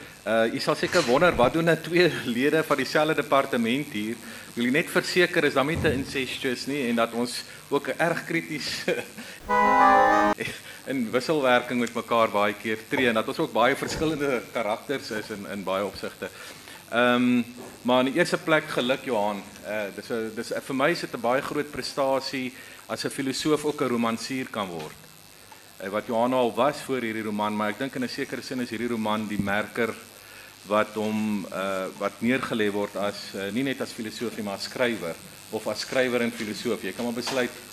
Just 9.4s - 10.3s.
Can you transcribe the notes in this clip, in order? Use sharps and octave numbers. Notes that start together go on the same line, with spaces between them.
G#3 B4
C4
G#4 D5
D#4
G#3 D#5